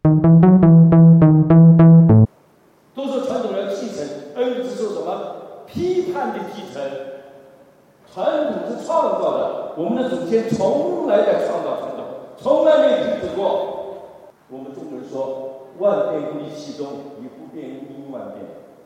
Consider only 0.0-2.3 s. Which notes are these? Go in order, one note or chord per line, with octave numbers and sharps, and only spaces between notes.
D#3
E3
F#3
E3
E3
D#3
E3
E3
A2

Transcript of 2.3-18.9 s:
都说传统要继承，而是说什么批判的继承。传统是创造的，我们的祖先从来在创造传统，从来没有停止过。我们中国人说“万变不离其宗，以不变应万变”，